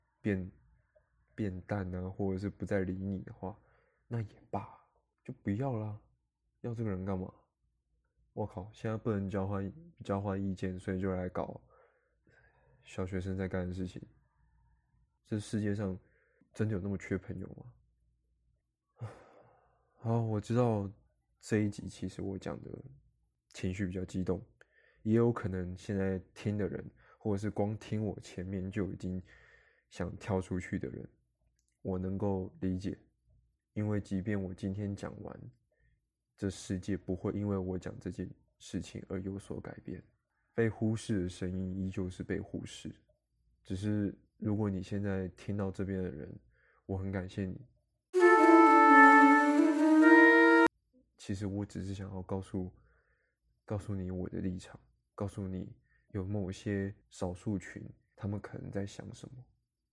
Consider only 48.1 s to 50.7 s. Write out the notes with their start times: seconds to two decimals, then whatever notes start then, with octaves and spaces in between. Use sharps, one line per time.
48.14 F#4
48.21 F4 A4
48.38 D#4
48.44 E4
48.67 D4
48.89 C#4
49.12 D4
49.22 C#4
49.32 D4
49.58 E4
49.65 D#4
49.72 D4
49.79 D#4
50.03 E4 A#4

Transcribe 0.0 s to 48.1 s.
变。变淡啊，或者是不再理你的话，那也罢，就不要啦。要这个人干嘛？我靠，现在不能交换交换意见，所以就来搞小学生在干的事情。这世界上真的有那么缺朋友吗？好，我知道这一集其实我讲的情绪比较激动，也有可能现在听的人，或者是光听我前面就已经想跳出去的人。我能够理解，因为即便我今天讲完，这世界不会因为我讲这件事情而有所改变。被忽视的声音依旧是被忽视，只是如果你现在听到这边的人，我很感谢你。